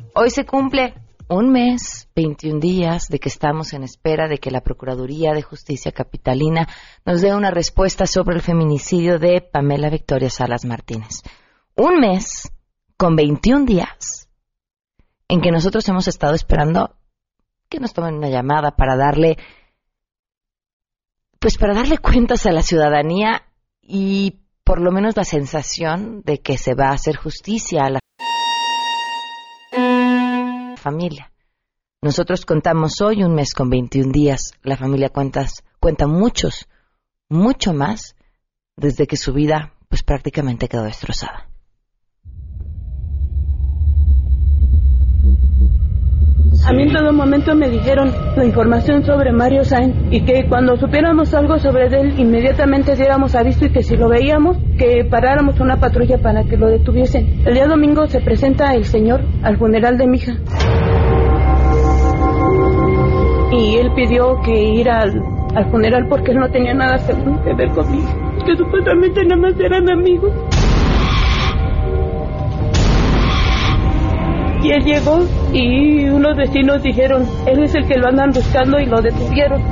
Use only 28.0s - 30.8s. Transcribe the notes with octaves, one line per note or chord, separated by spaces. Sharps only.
A#5
B3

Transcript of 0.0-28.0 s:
Hoy se cumple un mes, 21 días de que estamos en espera de que la Procuraduría de Justicia Capitalina nos dé una respuesta sobre el feminicidio de Pamela Victoria Salas Martínez. Un mes con 21 días en que nosotros hemos estado esperando que nos tomen una llamada para darle, pues para darle cuentas a la ciudadanía y por lo menos la sensación de que se va a hacer justicia a la